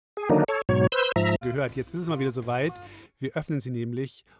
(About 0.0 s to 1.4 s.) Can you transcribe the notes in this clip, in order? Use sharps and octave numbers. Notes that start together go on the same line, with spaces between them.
G#4
D3 D#3 F#3 A#3 D4 D#4
A4 C#5
G#2 B2 F#3 C#5
B4 C5 E6 G6
G#2 F3 E5 A#5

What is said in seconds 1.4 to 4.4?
gehört. Jetzt ist es mal wieder soweit. Wir öffnen sie nämlich